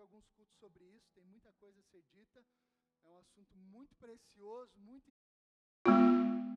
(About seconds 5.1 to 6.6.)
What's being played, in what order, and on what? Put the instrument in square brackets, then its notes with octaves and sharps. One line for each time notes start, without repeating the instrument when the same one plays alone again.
[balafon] G#3 B3 F4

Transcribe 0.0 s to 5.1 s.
alguns cultos sobre isso, tem muita coisa a ser dita. É um assunto muito precioso, muito